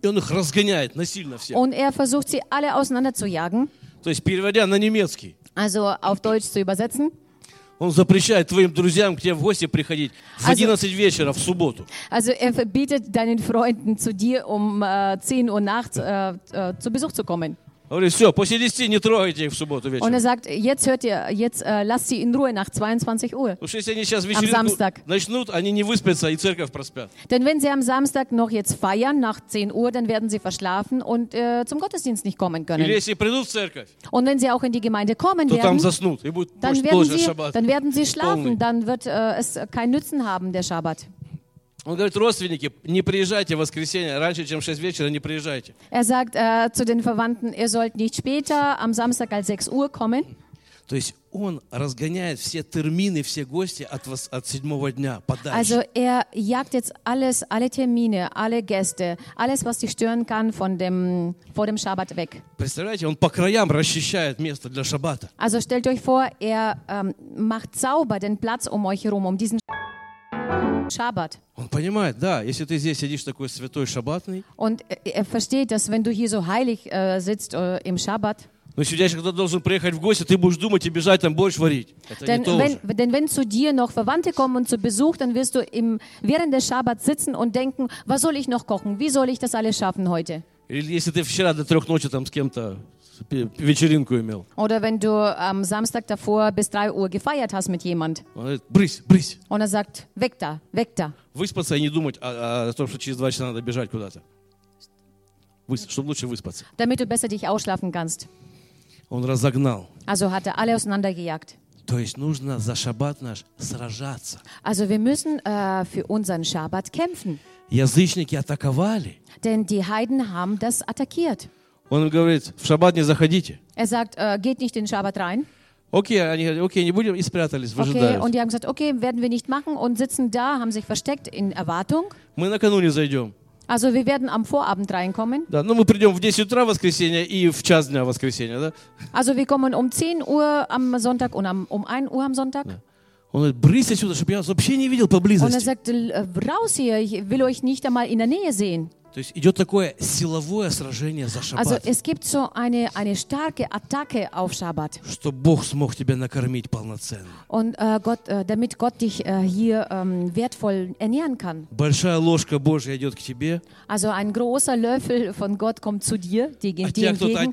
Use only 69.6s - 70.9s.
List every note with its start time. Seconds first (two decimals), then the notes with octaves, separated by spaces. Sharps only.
69.69 A5 C#6 G#6
70.32 D2 B3
70.49 F2 E4 F#4 G5 D6
70.62 A3 C#4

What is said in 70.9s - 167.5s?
Schabbat. Он понимает, да, если ты здесь сидишь такой святой шаббатный, Und er versteht, dass wenn du hier so heilig äh, sitzt äh, im Schabbat, но сидящий, когда должен приехать в гости, ты будешь думать и бежать там борщ варить. Это denn не то wenn, уже. denn wenn zu dir noch Verwandte kommen und zu Besuch, dann wirst du im, während des Schabbats sitzen und denken, was soll ich noch kochen? Wie soll ich das alles schaffen heute? Или если ты вчера до трех ночи там с кем-то пе- вечеринку имел. Oder wenn du am Samstag davor bis 3 Uhr gefeiert hast mit jemand Он говорит, брысь, брысь. und er sagt, weg da, weg da. Выспаться и не думать о, о том, что через два часа надо бежать куда-то. Выс- чтобы лучше выспаться. damit du besser dich ausschlafen kannst. Он разогнал. Also hat er alle auseinandergejagt. То есть нужно за шаббат наш сражаться. Also wir müssen äh, für unseren Schabbat kämpfen, Язычники атаковали. denn die Heiden haben das attackiert. Он им говорит, в шаббат не заходите. Er sagt, äh, geht nicht in den Schabbat rein. Окей, они говорят, окей, не будем, и спрятались, Okay, выжидают. und die haben gesagt, okay, werden wir nicht machen und sitzen da, haben sich versteckt in Erwartung. Мы накануне зайдем. Also wir werden am Vorabend reinkommen. Да, ну мы придем в 10 утра воскресенья и в час дня воскресенья, да? Also wir kommen um 10 Uhr am Sonntag und am, um 1 Uhr am Sonntag. Он говорит, брысь отсюда, чтобы я вас вообще не видел Und er поблизости. sagt, äh, raus hier, ich will euch nicht einmal in der Nähe sehen. То есть идет такое силовое сражение за Also шаббат, es gibt so eine, eine starke Attacke auf Schabbat. что Бог смог тебя накормить полноценно. Und äh, Gott, äh, damit Gott dich äh, hier ähm, wertvoll ernähren kann. Большая ложка Божья идет к тебе, Also ein großer Löffel von Gott kommt zu dir, die а тебя dir кто-то entgegen.